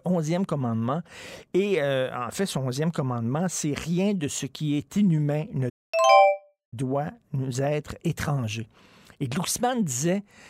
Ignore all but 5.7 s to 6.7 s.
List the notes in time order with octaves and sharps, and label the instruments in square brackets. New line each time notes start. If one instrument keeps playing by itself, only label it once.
[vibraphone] E5
C6
G5
D5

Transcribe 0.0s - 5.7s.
onzième commandement. Et euh, en fait, son onzième commandement, c'est rien de ce qui est inhumain ne